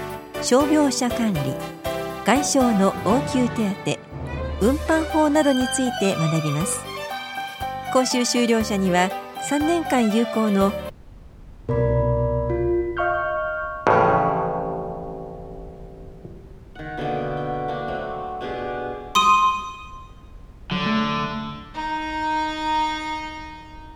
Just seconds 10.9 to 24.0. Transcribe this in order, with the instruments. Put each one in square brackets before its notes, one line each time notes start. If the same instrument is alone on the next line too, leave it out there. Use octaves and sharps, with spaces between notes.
[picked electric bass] C2 B2 [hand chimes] A#4 D5 B5
[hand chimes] F4
[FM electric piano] D#5 F5 C#6 F6 G6
[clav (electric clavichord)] A1 F2 A2 C#3
[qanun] D#3 F#5
B2 D3 A#3 G5
G5
A#3 D4 F#4
F#3 A3 C4
B2 D4 G4 G#4
[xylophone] C6 D#6 D#7
[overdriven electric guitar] D3 [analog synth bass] F#3
[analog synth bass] A3
[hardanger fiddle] D#4 A#5